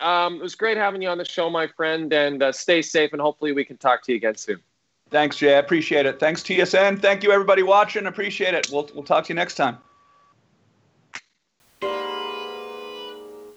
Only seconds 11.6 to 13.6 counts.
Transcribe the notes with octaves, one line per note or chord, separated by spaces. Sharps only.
G#2 A#3 G4 B4 D5 C6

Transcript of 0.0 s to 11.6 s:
Um, it was great having you on the show, my friend. And uh, stay safe. And hopefully we can talk to you again soon. Thanks, Jay. I appreciate it. Thanks, TSN. Thank you, everybody watching. Appreciate it. We'll, we'll talk to you next time.